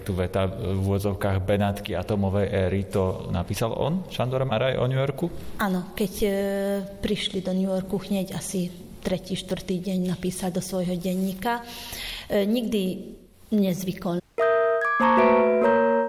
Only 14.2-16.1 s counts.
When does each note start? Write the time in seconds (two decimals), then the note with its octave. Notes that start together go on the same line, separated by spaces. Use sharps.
14.38 A#4 E5 D#6 G6
14.81 D6 G#6
15.00 A#3 C5 A5 A#5 C#6
15.16 A3 F#4 B4 E5 D7
15.62 A#3 A#4 C#5 A#5 G6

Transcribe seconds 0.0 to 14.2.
tu veta v úvodzovkách Benátky atomovej éry, to napísal on, Šandor Maraj o New Yorku? Áno, keď e, prišli do New Yorku hneď asi tretí, štvrtý deň napísal do svojho denníka. E, nikdy nezvykol